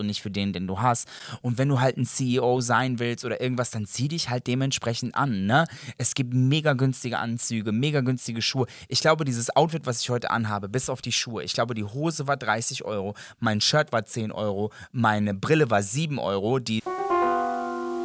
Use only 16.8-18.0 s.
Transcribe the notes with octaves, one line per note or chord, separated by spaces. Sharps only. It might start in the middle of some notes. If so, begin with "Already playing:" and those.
F#4
G4
F4
B3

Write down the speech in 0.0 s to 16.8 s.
und nicht für den, den du hast. Und wenn du halt ein CEO sein willst oder irgendwas, dann zieh dich halt dementsprechend an. Ne? Es gibt mega günstige Anzüge, mega günstige Schuhe. Ich glaube, dieses Outfit, was ich heute anhabe, bis auf die Schuhe, ich glaube, die Hose war 30 Euro, mein Shirt war 10 Euro, meine Brille war 7 Euro, die